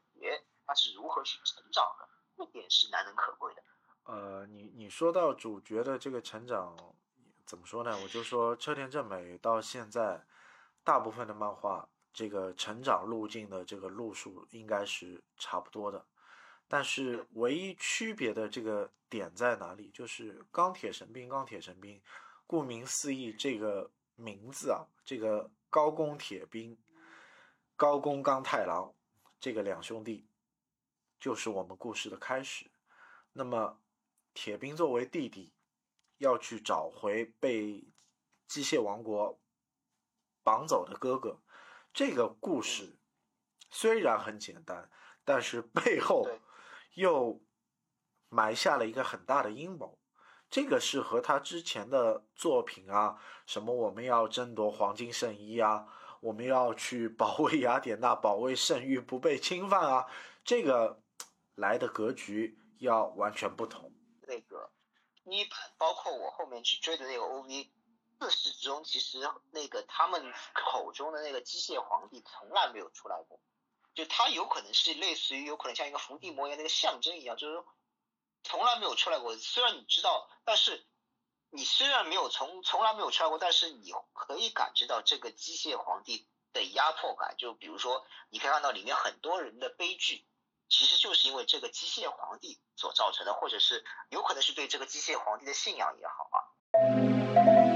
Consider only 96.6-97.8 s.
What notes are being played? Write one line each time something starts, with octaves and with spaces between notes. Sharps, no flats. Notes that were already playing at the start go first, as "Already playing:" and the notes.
B2 G#3 C4 E5
B2 B3 E4 F5
E5
F5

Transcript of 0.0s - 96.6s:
角他是如何去成长的，这点是难能可贵的。呃，你你说到主角的这个成长，怎么说呢？我就说车田正美到现在，大部分的漫画这个成长路径的这个路数应该是差不多的，但是唯一区别的这个点在哪里？就是钢铁神兵，钢铁神兵，顾名思义，这个名字啊，这个高宫铁兵、高宫钢太郎这个两兄弟，就是我们故事的开始。那么。铁兵作为弟弟，要去找回被机械王国绑走的哥哥。这个故事虽然很简单，但是背后又埋下了一个很大的阴谋。这个是和他之前的作品啊，什么我们要争夺黄金圣衣啊，我们要去保卫雅典娜，保卫圣域不被侵犯啊，这个来的格局要完全不同。那个 一版，包括我后面去追的那个 OV，自始至终其实那个他们口中的那个机械皇帝从来没有出来过，就他有可能是类似于有可能像一个伏地魔一样那个象征一样，就是说从来没有出来过。虽然你知道，但是你虽然没有从从来没有出来过，但是你可以感知到这个机械皇帝的压迫感。就比如说，你可以看到里面很多人的悲剧。其实就是因为这个机械皇帝所造成的，或者是有可能是对这个机械皇帝的信仰也好啊，